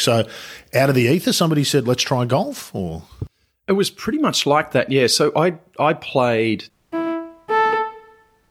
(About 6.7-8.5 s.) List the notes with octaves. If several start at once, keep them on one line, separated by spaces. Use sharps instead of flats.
E4
A4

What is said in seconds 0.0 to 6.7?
So, out of the ether, somebody said, "Let's try golf," or It was pretty much like that, yeah. So I I played.